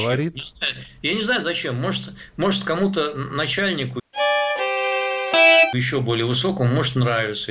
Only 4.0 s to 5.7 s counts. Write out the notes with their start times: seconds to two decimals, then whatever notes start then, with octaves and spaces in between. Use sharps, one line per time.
4.15 D5 G#5
4.58 G4 C5
5.34 E4 G5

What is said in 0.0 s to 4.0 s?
говорит. Не знаю. Я не знаю, зачем. Может, может кому-то начальнику